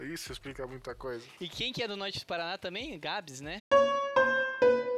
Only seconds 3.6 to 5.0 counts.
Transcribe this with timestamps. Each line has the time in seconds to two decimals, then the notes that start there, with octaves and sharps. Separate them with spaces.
3.71 C#5
4.16 C5
4.62 B4